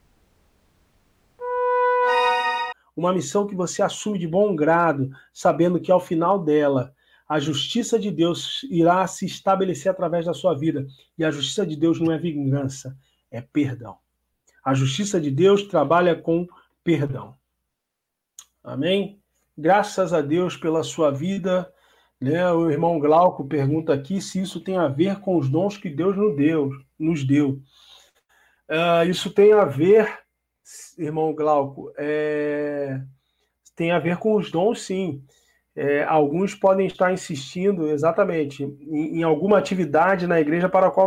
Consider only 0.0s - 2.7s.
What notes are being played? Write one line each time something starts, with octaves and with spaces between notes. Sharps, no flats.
B4
F#5 A#5 D#6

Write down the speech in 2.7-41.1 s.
Uma missão que você assume de bom grado, sabendo que ao final dela, a justiça de Deus irá se estabelecer através da sua vida. E a justiça de Deus não é vingança, é perdão. A justiça de Deus trabalha com perdão. Amém? Graças a Deus pela sua vida. Né? O irmão Glauco pergunta aqui se isso tem a ver com os dons que Deus nos deu. Nos deu. Uh, isso tem a ver, irmão Glauco, é... tem a ver com os dons, sim. É, alguns podem estar insistindo exatamente em, em, alguma atividade na igreja para a qual